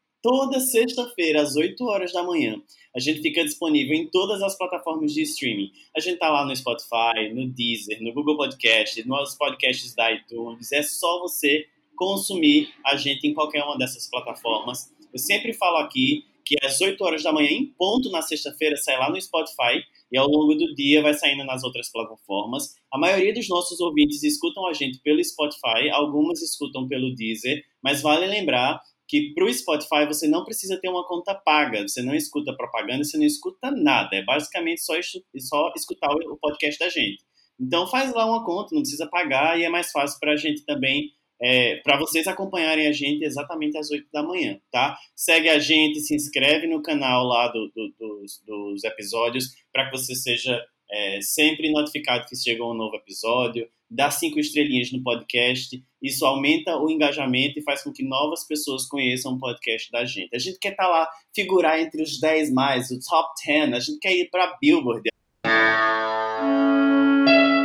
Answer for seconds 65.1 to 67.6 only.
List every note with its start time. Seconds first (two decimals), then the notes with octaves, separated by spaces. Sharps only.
65.44 A2
66.38 C#4
67.26 E5